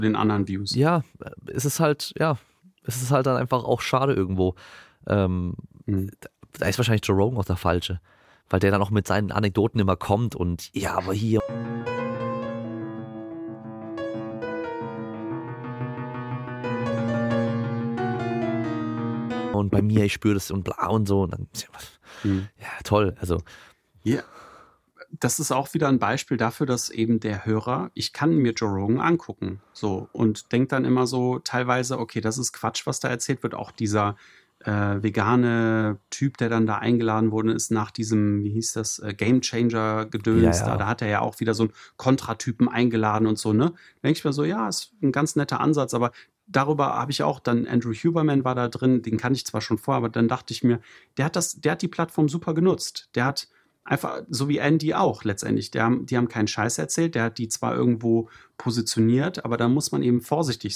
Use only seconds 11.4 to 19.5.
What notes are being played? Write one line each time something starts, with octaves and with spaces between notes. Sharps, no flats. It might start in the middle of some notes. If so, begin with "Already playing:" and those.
Already playing: C#5
A#2
A#2
A#2
B4
A#2 C5
A#2
C5
A#2
C#5
A#2
E3
A2
A2
E3
E3
A2
A2
E3
E3 C#5
A2
A2
B4
E3
E3 A#4
A2
A2
E3
B2
B2
B2
B2
B2
B2
B2
B2
A#2 B4
A#2
C#5
A#2
D5
A#2
A#2 C#5
A#2
A#2
A#2
A#2 F#4
A#2
F4
A#2
E4
A#2
A#2 D#4
A#2
A#2
A#2
E3 B3